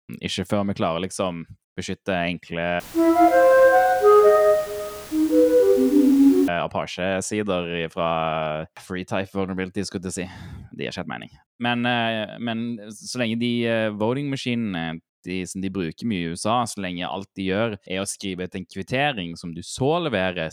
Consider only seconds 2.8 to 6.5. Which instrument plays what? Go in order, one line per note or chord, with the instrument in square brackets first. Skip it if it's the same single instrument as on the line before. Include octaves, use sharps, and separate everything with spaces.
[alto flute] E4
F5
C5
F#5
G#4
D#5
[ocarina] D#4
B4
B4
G4
C4
D4
C#4
C#4
F#4